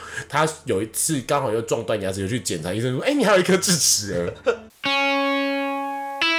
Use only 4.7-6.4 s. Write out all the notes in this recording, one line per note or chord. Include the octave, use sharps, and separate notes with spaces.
C#4
E4